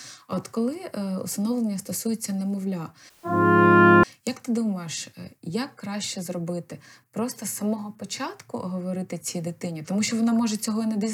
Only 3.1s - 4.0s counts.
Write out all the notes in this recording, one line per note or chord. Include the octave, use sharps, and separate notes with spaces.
G#2 F3 G#3 C4 F4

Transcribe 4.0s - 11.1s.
як ти думаєш, е, як краще зробити? Просто з самого початку говорити цій дитині, тому що вона може цього і